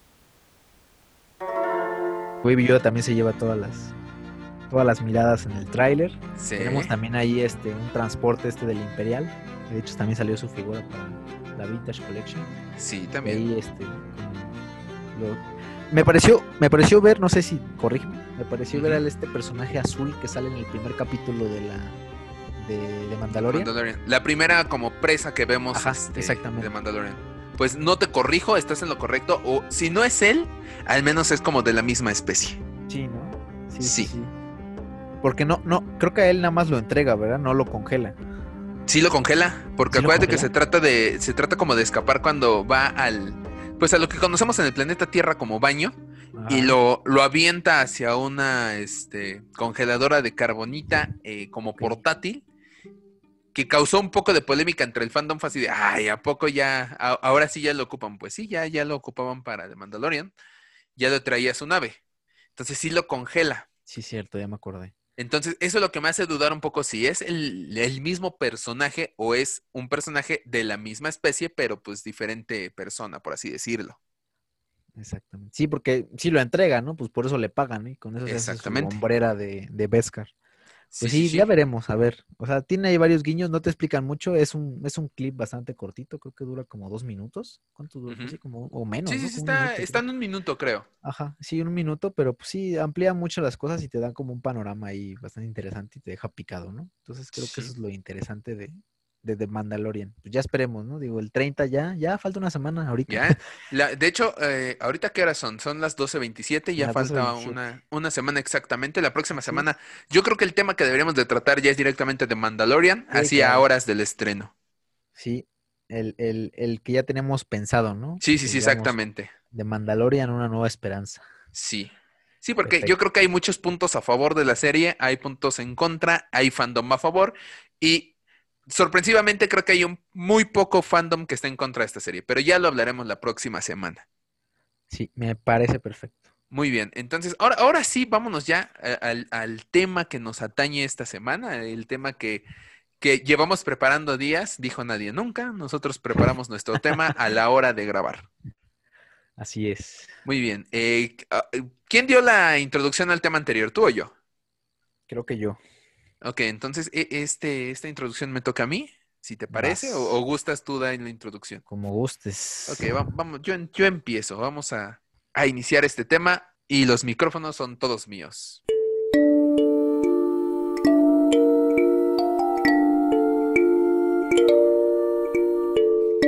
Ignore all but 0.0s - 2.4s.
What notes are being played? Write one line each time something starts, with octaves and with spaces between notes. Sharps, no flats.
F#3
A3
E4
F4
F3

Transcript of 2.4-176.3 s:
Baby Yoda también se lleva todas las todas las miradas en el tráiler. Tenemos también ahí este un transporte este del Imperial. De hecho también salió su figura para la Vintage Collection. Sí, también. Ahí, este, me pareció, me pareció ver, no sé si, corrígeme, me pareció ver a este personaje azul que sale en el primer capítulo de la de, Mandalorian. La primera como presa que vemos este, exactamente. de Mandalorian. Pues no te corrijo, estás en lo correcto. O si no es él, al menos es como de la misma especie. Sí, ¿no? Sí. sí. Porque no, no, creo que a él nada más lo entrega, ¿verdad? No lo congela. Sí lo congela, porque acuérdate que se trata de, se trata como de escapar cuando va al, pues a lo que conocemos en el planeta Tierra como baño y lo, lo avienta hacia una este, congeladora de carbonita eh, como portátil que causó un poco de polémica entre el fandom fue así de, ay, ¿a poco ya, ahora sí ya lo ocupan? Pues sí, ya, ya lo ocupaban para The Mandalorian, ya lo traía a su nave. Entonces sí lo congela. Sí, cierto, ya me acordé. Entonces, eso es lo que me hace dudar un poco si es el, el, mismo personaje o es un personaje de la misma especie, pero pues diferente persona, por así decirlo. Exactamente. Sí, porque sí lo entrega, ¿no? Pues por eso le pagan, ¿eh? Con eso se hace su hombrera de, de Beskar. Pues sí, ya veremos, a ver. O sea, tiene ahí varios guiños, no te explican mucho. Es un, es un clip bastante cortito, creo que dura como dos minutos. ¿Cuánto dura? sí, como, o menos. Sí, sí, está, está en un minuto, creo. Ajá, sí, un minuto, pero pues sí, amplía mucho las cosas y te da como un panorama ahí bastante interesante y te deja picado, ¿no? Entonces creo que eso es lo interesante de, de The Mandalorian. Pues ya esperemos, ¿no? Digo, el 30 ya, ya falta una semana ahorita. Ya, de hecho, eh, ahorita qué horas son? Son las 12.27, ya falta una, una semana exactamente. La próxima semana, yo creo que el tema que deberíamos de tratar ya es directamente de Mandalorian, así a horas del estreno. Sí, el, el, el, que ya tenemos pensado, ¿no? Sí, sí, sí, exactamente. De Mandalorian, una nueva esperanza. Sí. Sí, porque yo creo que hay muchos puntos a favor de la serie, hay puntos en contra, hay fandom a favor y sorpresivamente creo que hay un muy poco fandom que está en contra de esta serie, pero ya lo hablaremos la próxima semana. Sí, me parece perfecto. Muy bien, entonces ahora, ahora sí, vámonos ya eh, al, tema que nos atañe esta semana, el tema que, que llevamos preparando días, dijo nadie nunca, nosotros preparamos nuestro tema a la hora de grabar. Así es. Muy bien, eh, ah, ¿quién dio la introducción al tema anterior, tú o yo? Creo que yo. Ok, entonces e, este, esta introducción me toca a mí, si te parece, o, gustas tú dar en la introducción. Como gustes. Ok, vamos, yo, yo empiezo, vamos a, a iniciar este tema y los micrófonos son todos míos.